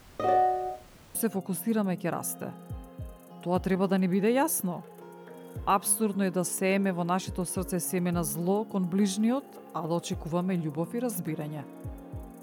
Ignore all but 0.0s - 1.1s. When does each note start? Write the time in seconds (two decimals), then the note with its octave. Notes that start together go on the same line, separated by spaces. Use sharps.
0.20 D#5
0.24 F#4
0.28 D5